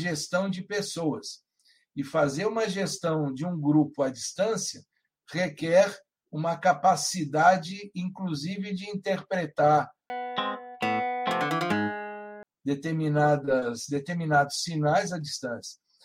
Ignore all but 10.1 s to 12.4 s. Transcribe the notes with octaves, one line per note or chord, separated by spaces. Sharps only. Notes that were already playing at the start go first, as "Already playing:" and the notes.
Already playing: B3
G#3 C4
A2 B3
C3 F3 A3 C4
D3
E3
F3
G#2 G#3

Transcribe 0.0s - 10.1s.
gestão de pessoas. E fazer uma gestão de um grupo à distância requer uma capacidade, inclusive, de interpretar